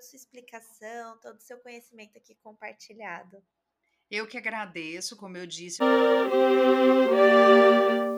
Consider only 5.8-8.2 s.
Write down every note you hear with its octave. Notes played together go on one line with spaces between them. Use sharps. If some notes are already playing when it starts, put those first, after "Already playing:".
Already playing: C4 A#4 D5
C4 G4 C5
A#3 G4 D5